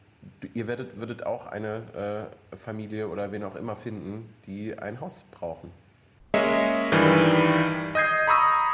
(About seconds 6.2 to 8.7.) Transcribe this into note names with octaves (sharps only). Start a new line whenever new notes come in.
G#3 A#3 C#4 C#5 D#5 E5
G2 D#3 E3 G3
D#5 D#6 G6 G#6 C7
A#5 B5 C#6 D#6 E6 A#6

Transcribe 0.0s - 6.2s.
ihr werdet, würdet auch eine äh, Familie oder wen auch immer finden, die ein Haus brauchen.